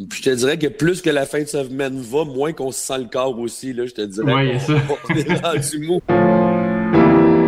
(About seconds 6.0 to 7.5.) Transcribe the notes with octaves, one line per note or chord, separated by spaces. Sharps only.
A2 F3 C#4 F4
F2 E3 G3 A#3 E4